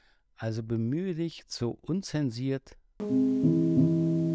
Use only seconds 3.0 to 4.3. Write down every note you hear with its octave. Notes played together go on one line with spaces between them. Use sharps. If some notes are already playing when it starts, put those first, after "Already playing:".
Already playing: G#3
C3
E3
E3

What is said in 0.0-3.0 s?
Also bemühe dich, so unzensiert